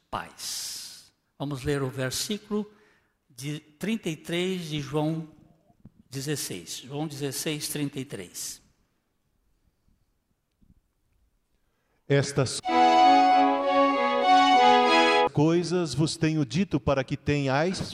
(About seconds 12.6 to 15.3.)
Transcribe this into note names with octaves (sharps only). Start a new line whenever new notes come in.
B3 E4 G#4 F#5
C#4 G#4
C#4 E4 G#4
C#4 F#4 C#5
B3 G#4
C#4 F#4 F#5
B3 G#4
B3 E4 G#4 G#5